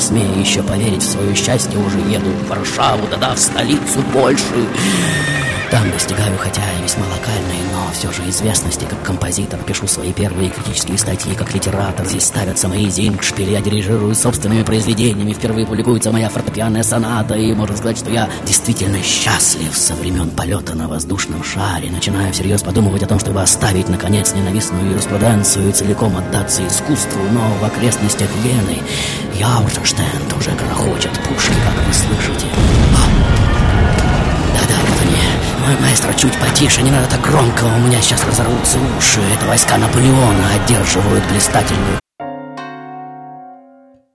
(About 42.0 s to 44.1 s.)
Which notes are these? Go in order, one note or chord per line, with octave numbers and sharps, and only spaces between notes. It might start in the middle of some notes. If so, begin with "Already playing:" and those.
D3 C4 C#5 F5 A#5
F#4 C5 F#5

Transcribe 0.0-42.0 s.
смея еще поверить в свое счастье, уже еду в Варшаву, да-да, в столицу Польши. Там достигаю, хотя и весьма локальной, но все же известности как композитор. Пишу свои первые критические статьи как литератор. Здесь ставятся мои зингшпили, я дирижирую собственными произведениями. Впервые публикуется моя фортепианная соната, и можно сказать, что я действительно счастлив со времен полета на воздушном шаре. Начинаю всерьез подумывать о том, чтобы оставить, наконец, ненавистную юриспруденцию и целиком отдаться искусству, но в окрестностях Вены Яуртенштенд уже грохочет пушки, как вы слышите. Они. Мой маэстро, чуть потише, не надо так громко, у меня сейчас разорвутся уши. Это войска Наполеона одерживают блистательную